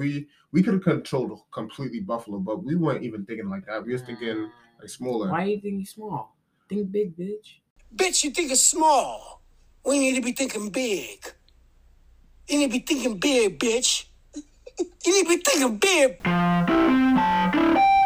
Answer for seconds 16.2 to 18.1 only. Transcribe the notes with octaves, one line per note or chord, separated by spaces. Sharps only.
F3
E4 G4
C4
F#3 A5
D4 E4
G5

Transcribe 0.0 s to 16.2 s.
we we could have controlled completely Buffalo, but we weren't even thinking like that. We was thinking like smaller. Why do you think you small? Think big, bitch. Bitch, you think it's small. We need to be thinking big. You need to be thinking big, bitch. You need to be thinking big,